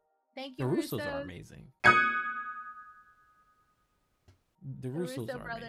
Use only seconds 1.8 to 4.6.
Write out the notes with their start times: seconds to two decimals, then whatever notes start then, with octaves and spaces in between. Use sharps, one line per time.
1.84 D#6 F#6 G#6 C#7 D#7